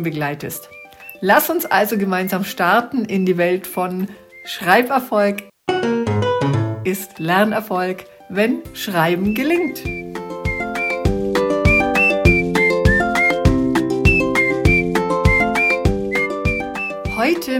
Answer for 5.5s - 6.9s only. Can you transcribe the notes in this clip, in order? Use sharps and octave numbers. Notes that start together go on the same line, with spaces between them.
F#4
A#3
G#2
B4
C#3
A2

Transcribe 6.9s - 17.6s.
ist Lernerfolg, wenn Schreiben gelingt. Heute